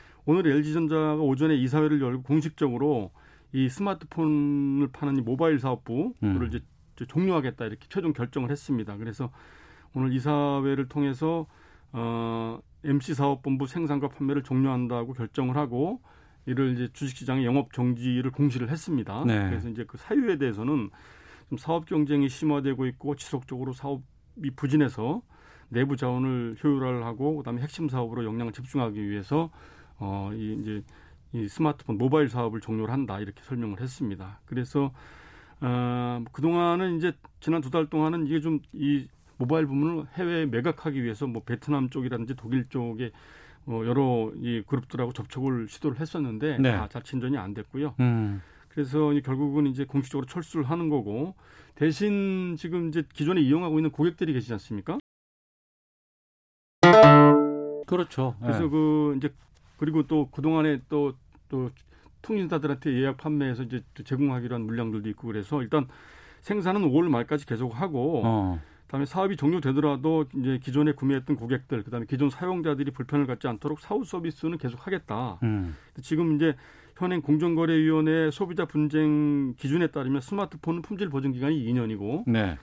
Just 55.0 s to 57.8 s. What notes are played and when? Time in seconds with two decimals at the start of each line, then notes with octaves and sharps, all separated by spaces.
56.83 F3
56.93 A3
57.03 D3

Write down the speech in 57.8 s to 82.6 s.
그렇죠. 그래서 예. 그 이제 그리고 또 그동안에 또또 통신사들한테 예약 판매해서 이제 또 제공하기로 한 물량들도 있고 그래서 일단 생산은 5월 말까지 계속 하고 어. 그다음에 사업이 종료되더라도 이제 기존에 구매했던 고객들 그다음에 기존 사용자들이 불편을 갖지 않도록 사후 서비스는 계속 하겠다. 음. 지금 이제 현행 공정거래위원회 소비자 분쟁 기준에 따르면 스마트폰 품질 보증 기간이 2년이고 네.